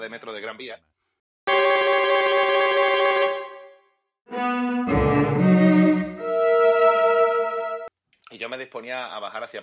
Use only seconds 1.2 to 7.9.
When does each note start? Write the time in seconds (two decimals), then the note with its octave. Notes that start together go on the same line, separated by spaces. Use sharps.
1.47 G4 C#5 C6
4.32 B3
4.89 C#2 A#2 D3
5.38 F#3 D#4
6.21 A#4 E5